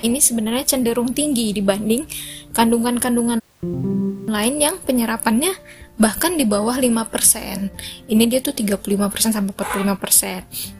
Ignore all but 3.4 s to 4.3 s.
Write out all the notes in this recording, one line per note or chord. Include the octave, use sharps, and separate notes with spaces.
F3
C3
G3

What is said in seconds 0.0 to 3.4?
ini sebenarnya cenderung tinggi dibanding kandungan-kandungan